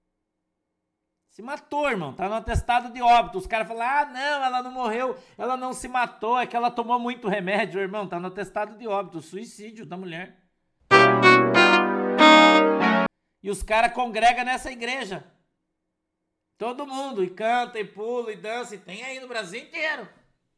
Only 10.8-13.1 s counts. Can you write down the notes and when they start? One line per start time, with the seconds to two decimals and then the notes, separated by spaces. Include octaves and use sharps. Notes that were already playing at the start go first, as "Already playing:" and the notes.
10.91 B2 G3 A#3 C#4 E4 G4
11.23 F#4
11.54 G3 B3 D#4 F4 G4
12.17 G3 A#3 C#4 D#4
12.80 F#3 A3 C#4 F#4 A#4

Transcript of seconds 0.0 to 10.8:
Se matou, irmão. Tá no atestado de óbito. Os caras falam: ah, não, ela não morreu, ela não se matou, é que ela tomou muito remédio, irmão. Tá no atestado de óbito, suicídio da mulher.